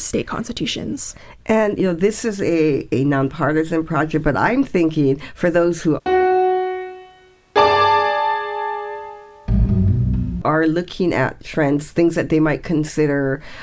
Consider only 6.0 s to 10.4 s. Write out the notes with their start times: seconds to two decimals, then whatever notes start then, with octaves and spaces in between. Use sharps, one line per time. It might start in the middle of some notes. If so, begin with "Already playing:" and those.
6.06 F#4
7.56 G#4 D5 A5 D6
9.48 A1 G3
9.69 F#2
9.88 B1
10.13 F3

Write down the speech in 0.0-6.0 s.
state constitutions. And, you know, this is a, a nonpartisan project, but I'm thinking for those who